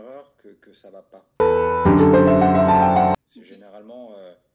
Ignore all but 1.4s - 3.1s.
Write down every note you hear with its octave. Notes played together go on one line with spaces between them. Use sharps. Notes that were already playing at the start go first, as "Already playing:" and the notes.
Already playing: E2 A4 B4
F#2 D3 G4
A4
C5
E5
F#5
E5
A5
G5
F#5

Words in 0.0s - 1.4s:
heure que, que ça va pas.